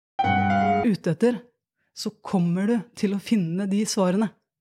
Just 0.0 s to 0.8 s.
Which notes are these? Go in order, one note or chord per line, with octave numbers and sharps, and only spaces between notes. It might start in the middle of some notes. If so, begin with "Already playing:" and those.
G5
G2 F#5
F5
G#3